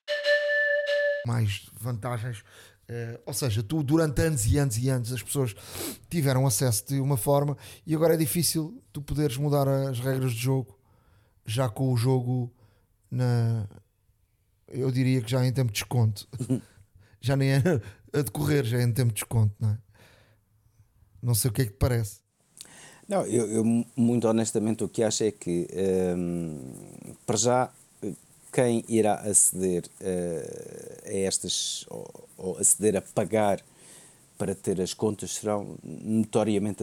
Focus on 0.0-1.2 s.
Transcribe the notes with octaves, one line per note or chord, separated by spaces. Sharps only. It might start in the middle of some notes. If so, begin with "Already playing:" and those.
D5
D5
D5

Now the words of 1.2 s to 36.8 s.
mais vantagens. Uh, ou seja, tu durante anos e anos e anos as pessoas tiveram acesso de uma forma e agora é difícil tu poderes mudar as regras de jogo já com o jogo na. Eu diria que já em tempo de desconto. já nem é a decorrer, já é em tempo de desconto, não é? Não sei o que é que te parece. Não, eu, eu muito honestamente o que acho é que hum, para já quem irá aceder uh, a estas ou, ou, aceder a pagar para ter as contas serão notoriamente